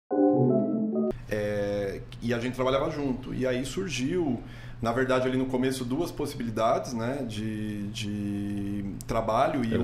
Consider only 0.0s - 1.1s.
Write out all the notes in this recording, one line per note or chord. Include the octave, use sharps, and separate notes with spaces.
D4 G4 G#4 C5 F#5
C3 B3 F#4 G#4 A4
G#3 C4 E5
D#4
A3
F#4 D#5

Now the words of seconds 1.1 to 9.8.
é, e a gente trabalhava junto. E aí surgiu, na verdade, ali no começo, duas possibilidades né, de, de trabalho e Uhum.